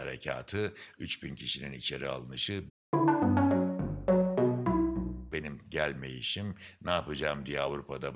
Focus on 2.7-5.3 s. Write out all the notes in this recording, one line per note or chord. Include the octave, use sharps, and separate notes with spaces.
D3 E4
D4
G2 B3
C#4
F#3
G1
F#3
B2
B1 E4
B1